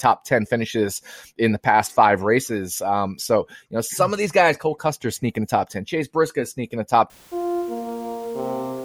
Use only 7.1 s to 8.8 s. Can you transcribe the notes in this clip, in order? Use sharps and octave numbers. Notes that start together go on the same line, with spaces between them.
F4
A#3
C3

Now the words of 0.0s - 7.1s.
top ten finishes in the past five races. Um, so you know, some of these guys, Cole Custer sneaking the top ten, Chase Briscoe sneaking the top